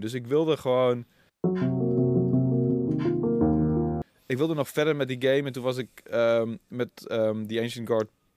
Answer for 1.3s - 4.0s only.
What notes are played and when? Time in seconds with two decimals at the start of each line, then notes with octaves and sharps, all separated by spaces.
1.44 F#3
1.61 C3
1.80 A#3
1.97 C3
2.16 F#3
2.33 C3
2.51 A#3
2.69 C3
2.88 D#3
3.05 F4
3.23 A#3
3.41 D#2
3.59 D#3
3.76 F4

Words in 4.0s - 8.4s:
Ik wilde nog verder met die game. En toen was ik ehm, met ehm The Ancient God,